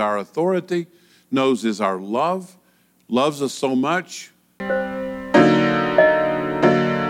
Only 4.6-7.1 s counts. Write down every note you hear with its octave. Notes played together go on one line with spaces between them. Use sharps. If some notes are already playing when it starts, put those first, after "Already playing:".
Already playing: G3 C4
C5
D3 F#3 A#3 D#4 D5
D#5
D3 F#3 A#3 D#5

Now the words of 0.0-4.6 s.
our authority, knows is our love, loves us so much